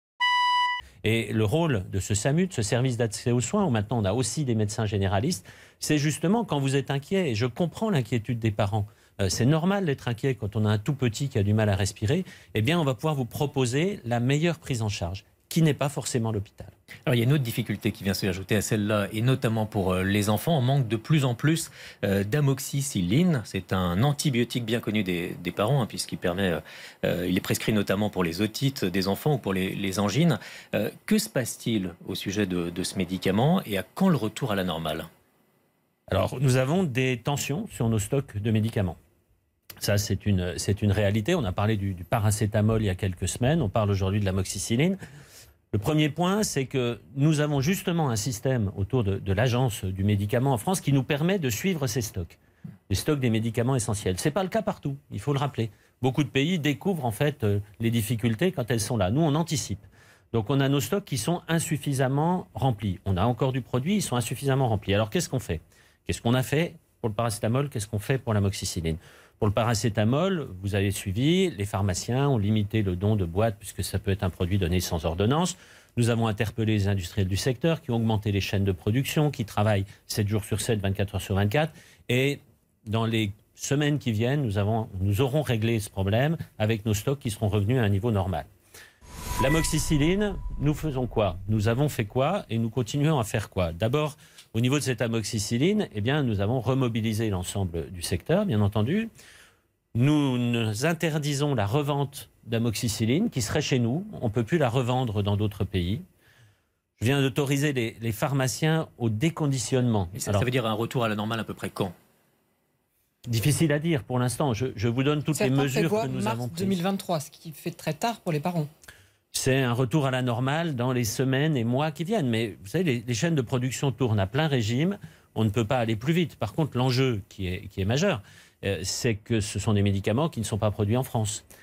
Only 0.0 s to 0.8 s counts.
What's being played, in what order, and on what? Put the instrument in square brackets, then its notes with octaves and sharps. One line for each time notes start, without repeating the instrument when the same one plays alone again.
[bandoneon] B5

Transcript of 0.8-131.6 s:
Et le rôle de ce SAMU, de ce service d'accès aux soins, où maintenant on a aussi des médecins généralistes, c'est justement quand vous êtes inquiet, et je comprends l'inquiétude des parents, euh, c'est normal d'être inquiet quand on a un tout petit qui a du mal à respirer, eh bien on va pouvoir vous proposer la meilleure prise en charge qui n'est pas forcément l'hôpital. Alors il y a une autre difficulté qui vient se ajouter à celle-là, et notamment pour euh, les enfants, on manque de plus en plus euh, d'amoxicilline. C'est un antibiotique bien connu des, parents, hein, puisqu'il permet, euh, il est prescrit notamment pour les otites des enfants ou pour les, angines. que se passe-t-il au sujet de, de ce médicament et à quand le retour à la normale? Alors nous avons des tensions sur nos stocks de médicaments. Ça, c'est une, c'est une réalité. On a parlé du, du, paracétamol il y a quelques semaines. On parle aujourd'hui de l'amoxicilline. Le premier point, c'est que nous avons justement un système autour de, l'agence du médicament en France qui nous permet de suivre ces stocks, les stocks des médicaments essentiels. Ce n'est pas le cas partout, il faut le rappeler. Beaucoup de pays découvrent en fait euh, les difficultés quand elles sont là. Nous, on anticipe. Donc on a nos stocks qui sont insuffisamment remplis. On a encore du produit, ils sont insuffisamment remplis. Alors qu'est-ce qu'on fait? Qu'est-ce qu'on a fait pour le paracétamol? Qu'est-ce qu'on fait pour l'amoxicilline? Pour le paracétamol, vous avez suivi, les pharmaciens ont limité le don de boîtes puisque ça peut être un produit donné sans ordonnance. Nous avons interpellé les industriels du secteur qui ont augmenté les chaînes de production, qui travaillent 7 jours sur 7, 24 heures sur 24. Et dans les semaines qui viennent, nous, avons, nous aurons réglé ce problème avec nos stocks qui seront revenus à un niveau normal. L'amoxicilline, nous faisons quoi? Nous avons fait quoi? Et nous continuons à faire quoi? D'abord, au niveau de cette amoxicilline, eh bien, nous avons remobilisé l'ensemble du secteur, bien entendu. Nous, nous interdisons la revente d'amoxicilline qui serait chez nous. On ne peut plus la revendre dans d'autres pays. Je viens d'autoriser les, pharmaciens au déconditionnement. ça, veut dire un retour à la normale à peu près quand? Difficile à dire pour l'instant. Je, vous donne toutes les mesures que nous avons prises. 2023, ce qui fait très tard pour les parents c'est un retour à la normale dans les semaines et mois qui viennent. Mais vous savez, les, chaînes de production tournent à plein régime. on ne peut pas aller plus vite. Par contre, l'enjeu qui est, majeur, euh, c'est que ce sont des médicaments qui ne sont pas produits en France.